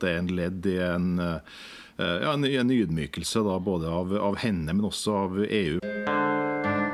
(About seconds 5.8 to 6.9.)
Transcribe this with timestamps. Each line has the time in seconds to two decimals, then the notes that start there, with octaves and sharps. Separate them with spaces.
5.82 G#3 C5
6.07 D3
6.64 G#2 D4